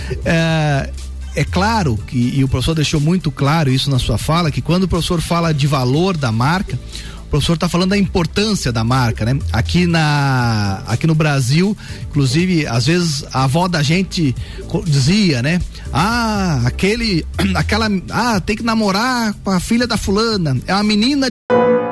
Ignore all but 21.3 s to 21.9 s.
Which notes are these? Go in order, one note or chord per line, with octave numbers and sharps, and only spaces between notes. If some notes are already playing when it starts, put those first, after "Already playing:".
A#1 B4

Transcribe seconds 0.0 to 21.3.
Uh, é claro que, e o professor deixou muito claro isso na sua fala, que quando o professor fala de valor da marca, o professor está falando da importância da marca, né? Aqui na aqui no Brasil, inclusive, às vezes a avó da gente dizia, né? Ah, aquele aquela ah, tem que namorar com a filha da fulana, é uma menina